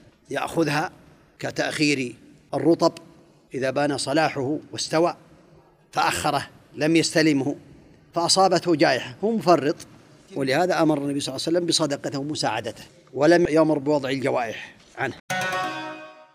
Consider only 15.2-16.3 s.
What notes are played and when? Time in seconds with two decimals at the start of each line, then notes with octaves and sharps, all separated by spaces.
15.30 F#3
15.41 F#3
15.52 F#4
15.64 D#4